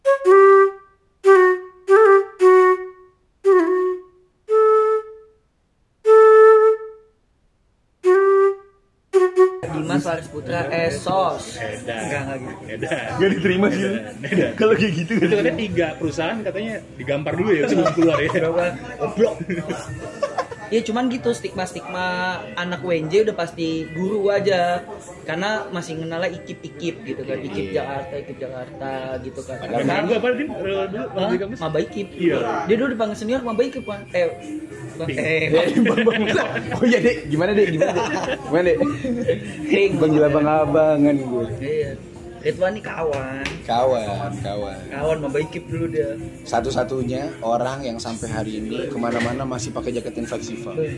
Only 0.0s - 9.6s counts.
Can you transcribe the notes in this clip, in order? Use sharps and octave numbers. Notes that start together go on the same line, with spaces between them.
C#5
F#4
G4
G4
F#4
G4
A4
G4
F#4
G4
F#4
E4
F#4
A4
A4
F#4
G4
G4
F#4
F#4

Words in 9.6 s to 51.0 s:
Dimas Faris Putra Esos. Edan. Enggak enggak gitu. Edan. Gak diterima sih. Edan. Kalau kayak gitu Itu katanya tiga perusahaan katanya digampar dulu ya sebelum keluar ya. Berapa? Goblok. Ya cuman gitu stigma-stigma anak UNJ udah pasti guru aja karena masih ngenalnya ikip-ikip gitu kan ikip Iya. Jakarta ikip Jakarta gitu kan Karena Karena gue apa din? Dulu. Maba Ikip. Iya. Dia dulu dipanggil senior Maba Ikip kan. Eh, Bang, eh, bang, bang, bang. Oh iya dek, gimana dek? Gimana dek? Gimana dek? Ding. Panggil abang-abangan gue. Ridwan nih kawan. Kawan, kawan. Kawan Maba Ikip dulu dia. Satu-satunya orang yang sampai hari ini ke mana-mana masih pakai jaket inflexible.